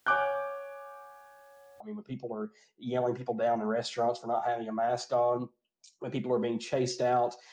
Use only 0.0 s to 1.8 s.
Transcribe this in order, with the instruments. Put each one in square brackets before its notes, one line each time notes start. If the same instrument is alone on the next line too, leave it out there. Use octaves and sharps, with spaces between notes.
[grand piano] C#5 F#5 G#5 D6 F#6 G6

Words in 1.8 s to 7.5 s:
I mean, when people are yelling people down in restaurants for not having a mask on, when people are being chased out